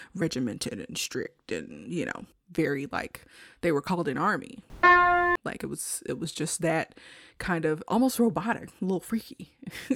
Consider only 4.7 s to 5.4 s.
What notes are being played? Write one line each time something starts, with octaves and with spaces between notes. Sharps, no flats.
F4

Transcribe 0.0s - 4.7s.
regimented and strict and, you know, very like they were called an army.